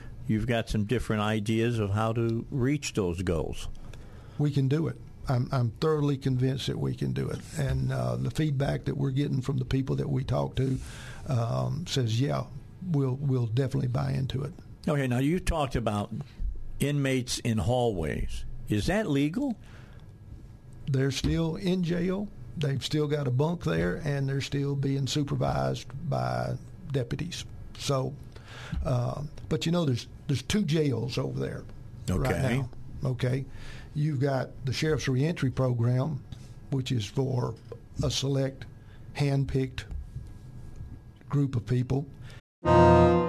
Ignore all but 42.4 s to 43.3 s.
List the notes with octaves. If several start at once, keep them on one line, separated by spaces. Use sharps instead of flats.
F2 B2 E3 F3 B3 D#4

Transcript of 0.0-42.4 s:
You've got some different ideas of how to reach those goals. we can do it. I'm, I'm thoroughly convinced that we can do it. And uh, the feedback that we're getting from the people that we talk to um, says, yeah, we'll we'll definitely buy into it. Okay, now you talked about inmates in hallways. Is that legal? They're still in jail. They've still got a bunk there, and they're still being supervised by deputies. So, uh, but you know, there's there's two jails over there right now. Okay, you've got the sheriff's reentry program, which is for a select, hand-picked group of people,